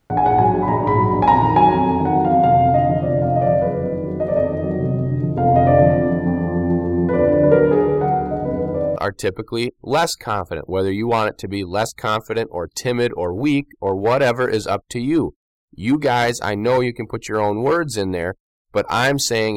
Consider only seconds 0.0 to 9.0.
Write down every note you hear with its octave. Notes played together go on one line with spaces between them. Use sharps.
A#1 F#5
G#5
G#2 F#5
F#3 G#5
A#1
B5
A#1 A#5
G#2 B5
F#3
A#1
G#5
F2 A#5
D#3
F#3 G#5
F2
F2
D#3
F#5
F#3
F5
F2
F1 F5
F2
D3 D#5
F3
F1 D5
F2 F5
D3 D#5
F3 D5
F#1 B4
F2
D#3
F#3
F#1 D#5
D5
F2 D#5
D#3
F#3
F1
F2
D3
F3
F1 F5
F2 D#5
D3 D5
F3
F2
F3
F2
F3
F2
F3
F2
F3
B4
D2 D5
D3 D5
F#3 B4
A#4
D2
D2 G#4
D3
F#3 F#5
D2
F#1 D#5
F2 B4
D#3 B4
D5